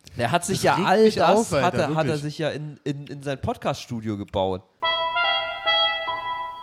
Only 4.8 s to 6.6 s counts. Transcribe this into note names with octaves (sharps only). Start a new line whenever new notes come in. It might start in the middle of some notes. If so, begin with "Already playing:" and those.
E5 B5
F5
E5 G5
E5 G#5
B5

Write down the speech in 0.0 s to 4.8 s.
Der hat sich ja all das auf, Alter, hat, er, hat er sich ja in, in, in sein Podcast-Studio gebaut.